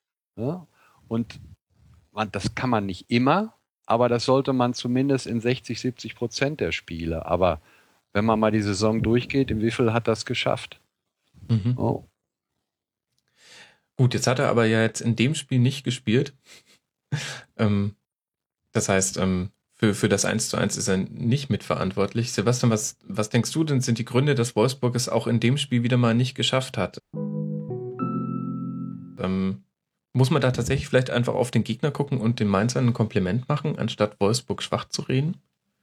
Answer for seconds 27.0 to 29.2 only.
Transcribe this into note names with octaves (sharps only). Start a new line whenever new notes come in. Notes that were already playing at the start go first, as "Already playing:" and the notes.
D#3 G#3 B4
B2 F#4
C3 F3 A3 B3 C4 E6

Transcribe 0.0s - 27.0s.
Ne? Und man, das kann man nicht immer, aber das sollte man zumindest in 60, 70 Prozent der Spiele. Aber wenn man mal die Saison durchgeht, im Wiffel hat das geschafft. Mhm. Oh. Gut, jetzt hat er aber ja jetzt in dem Spiel nicht gespielt. ähm, das heißt, ähm, für, für das 1 zu 1 ist er nicht mitverantwortlich. Sebastian, was, was denkst du denn sind die Gründe, dass Wolfsburg es auch in dem Spiel wieder mal nicht geschafft hat?